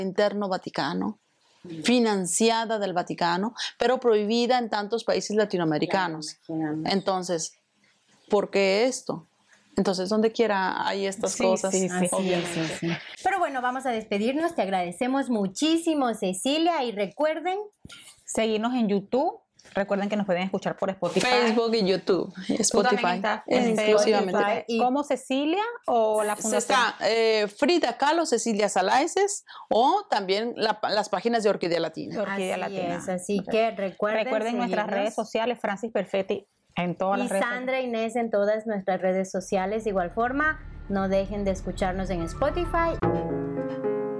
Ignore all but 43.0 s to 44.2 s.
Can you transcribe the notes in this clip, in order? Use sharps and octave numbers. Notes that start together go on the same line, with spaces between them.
A#1 A#2 E3
C#3
C4
G#3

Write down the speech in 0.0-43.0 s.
interno Vaticano, financiada del Vaticano, pero prohibida en tantos países latinoamericanos. Entonces, ¿por qué esto? Entonces, donde quiera hay estas Sí, cosas. sí, sí, sí. Pero bueno, vamos a despedirnos. Te agradecemos muchísimo, Cecilia. Y recuerden, Seguirnos en YouTube. Recuerden que nos pueden escuchar por Spotify. Facebook y YouTube, Spotify, en exclusivamente. ¿Como Cecilia o la fundación? está eh, Frida Kahlo, Cecilia Salaices o también la- las páginas de Orquídea Latina. Orquídea así Latina. es. Así que recuerden, Recuerden nuestras redes sociales, Francis Perfetti en todas Y las redes Sandra Inés en todas nuestras redes sociales. De igual forma, no dejen de escucharnos en Spotify